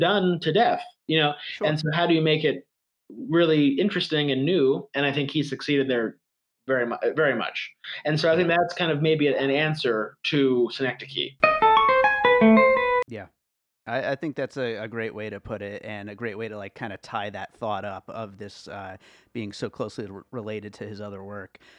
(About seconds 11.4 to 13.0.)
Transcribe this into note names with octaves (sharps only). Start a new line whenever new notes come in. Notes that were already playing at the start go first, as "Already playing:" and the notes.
D#5
A4
C#6
C5
G#5
B4
A3
C5
B4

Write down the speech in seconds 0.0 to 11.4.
done to death you know sure. and so how do you make it really interesting and new? And i think he succeeded there very much very much. And so i think that's kind of maybe an answer to synecdoche.